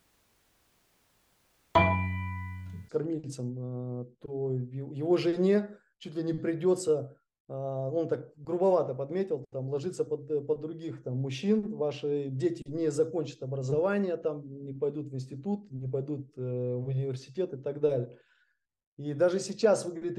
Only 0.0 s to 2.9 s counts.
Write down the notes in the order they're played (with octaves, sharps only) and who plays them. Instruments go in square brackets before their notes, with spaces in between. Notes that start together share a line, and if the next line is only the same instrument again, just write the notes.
[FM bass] F#2 [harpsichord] E3 [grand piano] B5 D7